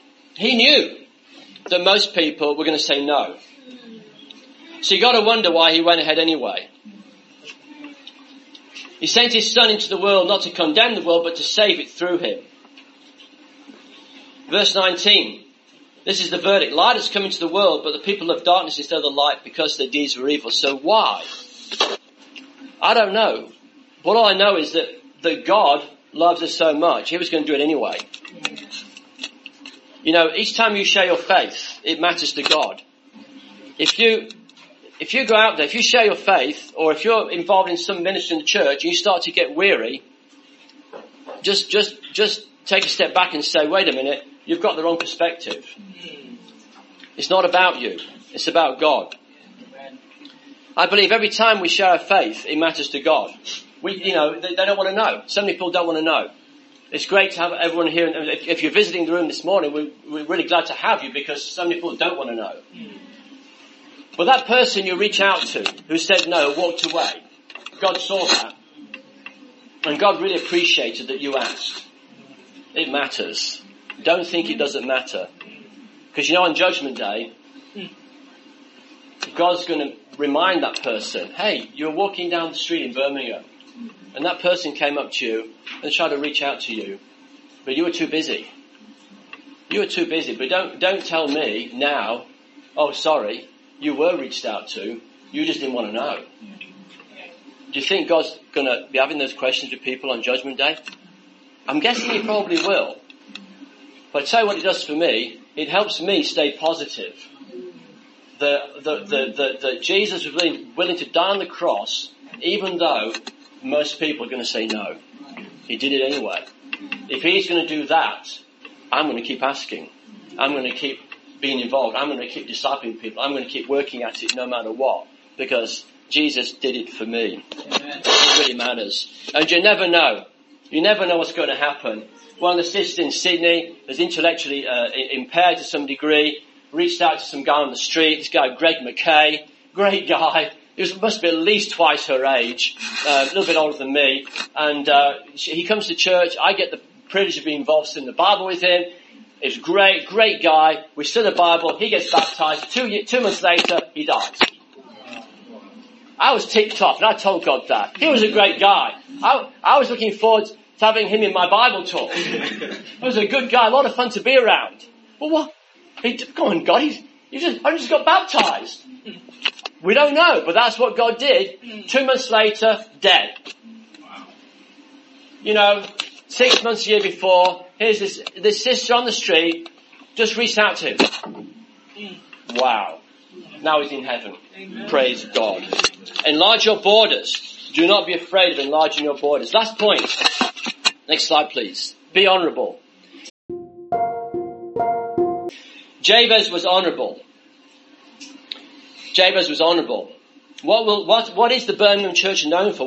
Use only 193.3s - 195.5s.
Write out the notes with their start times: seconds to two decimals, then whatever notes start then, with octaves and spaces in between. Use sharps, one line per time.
193.50 F4
193.92 A#4 F5
194.34 F4
194.76 A#4 F5
195.18 F4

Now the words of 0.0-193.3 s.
he knew that most people were going to say no. So you got to wonder why he went ahead anyway. He sent his son into the world not to condemn the world, but to save it through him. Verse 19. This is the verdict. Light has come into the world, but the people of darkness instead of the light because their deeds were evil. So why? I don't know. But all I know is that, that God loves us so much, He was going to do it anyway. You know, each time you share your faith, it matters to God. If you, if you go out there, if you share your faith, or if you're involved in some ministry in the church, and you start to get weary, just, just, just take a step back and say, wait a minute, you've got the wrong perspective. It's not about you. It's about God. I believe every time we share our faith, it matters to God. We, you know, they, they don't want to know. So many people don't want to know. It's great to have everyone here. If, if you're visiting the room this morning, we, we're really glad to have you because so many people don't want to know. But that person you reach out to who said no, walked away, God saw that. And God really appreciated that you asked. It matters. Don't think it doesn't matter. Because you know on Judgment Day, God's going to remind that person, hey, you're walking down the street in Birmingham and that person came up to you and tried to reach out to you, but you were too busy. You were too busy, but don't, don't tell me now, oh sorry, you were reached out to, you just didn't want to know. Do you think God's gonna be having those questions with people on Judgment Day? I'm guessing He probably will. But I tell you what it does for me, it helps me stay positive. That, that, that, that Jesus was willing, willing to die on the cross, even though most people are going to say no. He did it anyway. If he's going to do that, I'm going to keep asking. I'm going to keep being involved. I'm going to keep discipling people. I'm going to keep working at it no matter what. Because Jesus did it for me. Amen. It really matters. And you never know. You never know what's going to happen. One of the sisters in Sydney was intellectually uh, impaired to some degree, reached out to some guy on the street, this guy Greg McKay, great guy, he was, must be at least twice her age, uh, a little bit older than me. And uh, she, he comes to church. I get the privilege of being involved in the Bible with him. It's great, great guy. We study the Bible. He gets baptized. Two, two months later, he dies. I was ticked off, and I told God that. He was a great guy. I, I was looking forward to having him in my Bible talk. he was a good guy, a lot of fun to be around. Well, what? He, come on, God, he's, he just, I just got baptized. We don't know, but that's what God did. Two months later, dead. You know, six months a year before, here's this, this sister on the street, just reached out to him. Wow. Now he's in heaven. Amen. Praise God. Enlarge your borders. Do not be afraid of enlarging your borders. Last point. Next slide please. Be honorable.